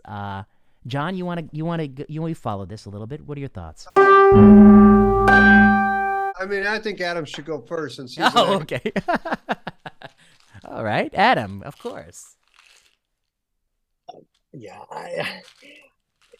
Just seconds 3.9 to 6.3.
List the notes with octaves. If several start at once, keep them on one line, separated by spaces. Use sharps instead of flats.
G4
G1 A2 G#3
G5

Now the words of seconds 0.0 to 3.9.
Uh, John, you want to you want to you want to follow this a little bit? What are your thoughts?